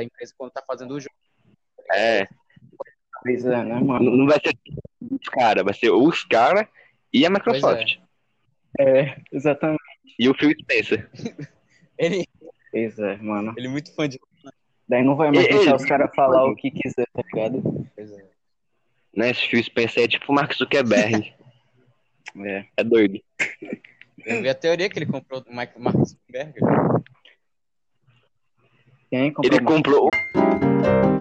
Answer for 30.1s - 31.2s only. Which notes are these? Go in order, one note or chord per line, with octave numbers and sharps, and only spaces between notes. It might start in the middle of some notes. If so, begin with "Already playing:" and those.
C7
F#3 G#3 C#4 D#4 E4 G4
C#3 G3 A#3
C2 A#4 C5 D5
D#3 G3 C4